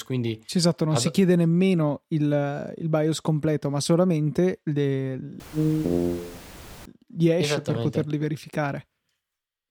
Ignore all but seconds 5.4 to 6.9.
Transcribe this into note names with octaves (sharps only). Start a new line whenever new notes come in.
D#3
F2